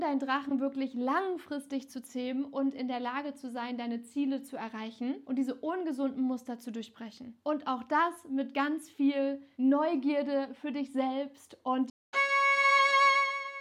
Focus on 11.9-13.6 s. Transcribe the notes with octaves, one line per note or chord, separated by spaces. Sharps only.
C#5 C#6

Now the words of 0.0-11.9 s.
deinen Drachen wirklich langfristig zu zähmen und in der Lage zu sein, deine Ziele zu erreichen und diese ungesunden Muster zu durchbrechen. Und auch das mit ganz viel Neugierde für dich selbst und